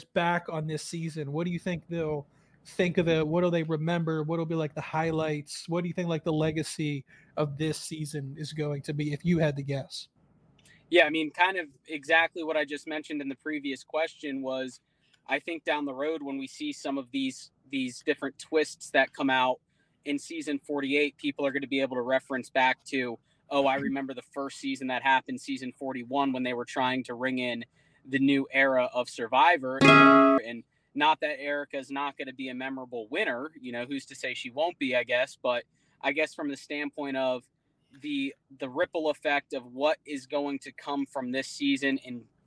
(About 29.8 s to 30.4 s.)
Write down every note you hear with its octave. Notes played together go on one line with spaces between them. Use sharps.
C#4 G#4 E5